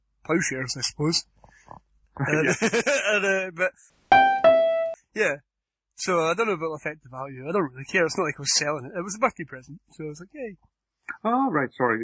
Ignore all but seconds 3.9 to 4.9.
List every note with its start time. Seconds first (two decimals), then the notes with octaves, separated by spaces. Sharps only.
4.12 G5
4.44 E5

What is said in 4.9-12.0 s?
yeah. So I don't know if it'll affect the value. I don't really care. It's not like I was selling it. It was a birthday present. So I was like, yay. Oh, right, sorry.